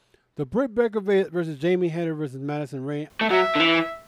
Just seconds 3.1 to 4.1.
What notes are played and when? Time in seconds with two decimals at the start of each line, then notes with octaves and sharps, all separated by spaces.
3.21 A3
3.30 F#3 E5
3.55 D3
3.60 E3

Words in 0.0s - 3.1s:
The Britt Baker versus Jamie Hayter versus Madison Rayne.